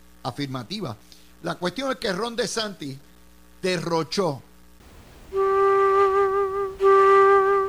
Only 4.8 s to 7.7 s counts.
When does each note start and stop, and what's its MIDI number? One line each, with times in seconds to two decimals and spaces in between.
5.33 6.67 67
6.81 7.64 67